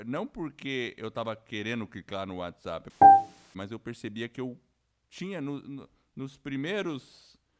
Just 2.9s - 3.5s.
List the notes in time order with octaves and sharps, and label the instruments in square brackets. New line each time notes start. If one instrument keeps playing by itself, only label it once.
[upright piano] G5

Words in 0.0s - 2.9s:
não porque eu estava querendo clicar no WhatsApp,